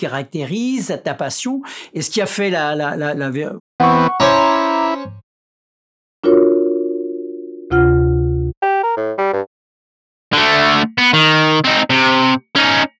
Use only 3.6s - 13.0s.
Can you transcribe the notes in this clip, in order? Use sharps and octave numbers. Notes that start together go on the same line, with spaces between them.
E3 B3 C4 F#5 C#6
C#4 E4 C5 C#5 A#5 D6
D4 F4 F#4 A#4 C#5
D2 C3 F4 F#5 F6
G4
A#4
A2
G3
G2
D3 A3
B3
D#3
C4 D#4
C3
C#4 D#4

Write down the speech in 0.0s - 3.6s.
caractérises ta passion. Et ce qui a fait la, la, la, la,